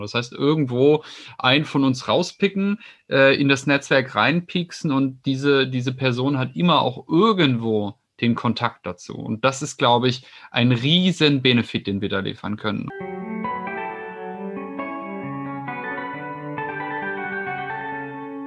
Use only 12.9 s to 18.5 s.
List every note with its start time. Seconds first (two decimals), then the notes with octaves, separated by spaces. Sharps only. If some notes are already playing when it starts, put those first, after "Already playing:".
Already playing: G4 G5
13.00 F#3
13.22 A3
13.44 F#3 B4 B5
13.67 E4 G4 G5
13.77 A4 A5
13.90 F#3
14.11 F#3
14.34 G3
14.57 C#4
14.79 C#4 E4 C#5
15.02 G3
15.23 C#3
15.46 C#4
15.67 F#3 B3 B4
15.83 A4 A5
15.91 C#4
15.97 B4 B5
16.13 D3
16.35 D3
16.57 D3 A4 A5
16.68 G4 G5
16.80 D4 B4 B5
16.91 A4 A5
17.02 G3 G4 G5
17.17 F#4 F#5
17.25 G3
17.32 G4 G5
17.47 C#3 F#4 F#5
17.58 G4 G5
17.69 C#3 A4 A5
17.81 A4 A5
17.92 C#4
18.14 C#4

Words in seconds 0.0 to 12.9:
Das heißt, irgendwo einen von uns rauspicken, äh, in das Netzwerk reinpieksen und diese, diese Person hat immer auch irgendwo den Kontakt dazu. Und das ist, glaube ich, ein riesen Benefit, den wir da liefern können.